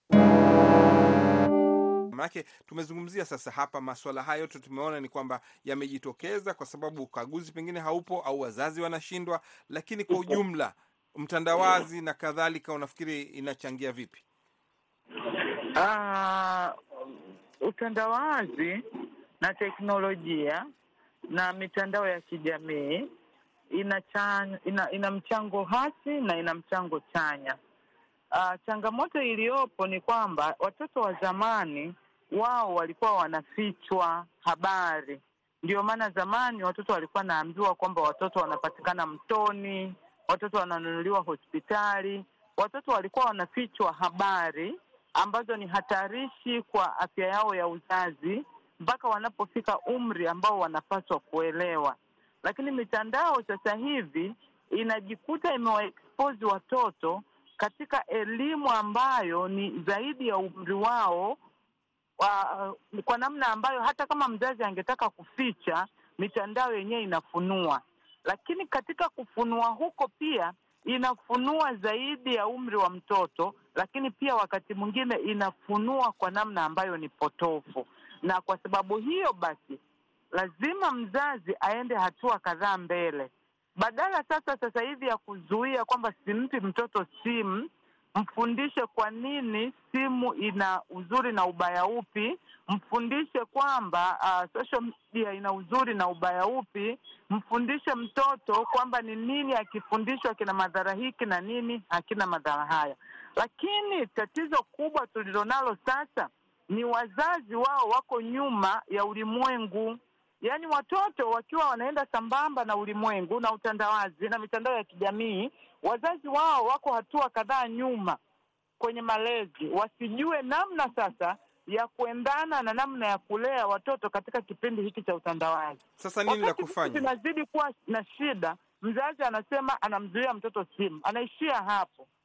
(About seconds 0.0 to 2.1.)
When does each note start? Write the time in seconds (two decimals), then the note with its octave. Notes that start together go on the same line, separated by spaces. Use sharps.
0.12 G2 C#3 E3 G#3 D4
1.49 G4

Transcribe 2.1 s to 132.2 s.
Maanake tumezungumzia sasa hapa maswala haya yote, tumeona ni kwamba yamejitokeza kwa sababu ukaguzi pengine haupo au wazazi wanashindwa, lakini kwa ujumla mtandawazi na kadhalika, unafikiri inachangia vipi? Uh, utandawazi na teknolojia na mitandao ya kijamii ina, ina, ina mchango hasi na ina mchango chanya. Uh, changamoto iliyopo ni kwamba watoto wa zamani wao walikuwa wanafichwa habari. Ndio maana zamani watoto walikuwa wanaambiwa kwamba watoto wanapatikana mtoni, watoto wananunuliwa hospitali. Watoto walikuwa wanafichwa habari ambazo ni hatarishi kwa afya yao ya uzazi mpaka wanapofika umri ambao wanapaswa kuelewa. Lakini mitandao sasa hivi inajikuta imewaexpose watoto katika elimu ambayo ni zaidi ya umri wao wa, kwa namna ambayo hata kama mzazi angetaka kuficha, mitandao yenyewe inafunua. Lakini katika kufunua huko pia inafunua zaidi ya umri wa mtoto, lakini pia wakati mwingine inafunua kwa namna ambayo ni potofu, na kwa sababu hiyo basi lazima mzazi aende hatua kadhaa mbele, badala sasa sasa hivi ya kuzuia kwamba simpi mtoto simu, mfundishe kwa nini simu ina uzuri na ubaya upi, mfundishe kwamba uh, social media ina uzuri na ubaya upi, mfundishe mtoto kwamba ni nini akifundishwa kina madhara hiki na nini hakina madhara haya. Lakini tatizo kubwa tulilonalo sasa ni wazazi wao wako nyuma ya ulimwengu. Yaani watoto wakiwa wanaenda sambamba na ulimwengu na utandawazi na mitandao ya kijamii, wazazi wao wako hatua kadhaa nyuma kwenye malezi, wasijue namna sasa ya kuendana na namna ya kulea watoto katika kipindi hiki cha utandawazi. Sasa nini la kufanya? vinazidi kuwa na shida, mzazi anasema anamzuia mtoto simu, anaishia hapo,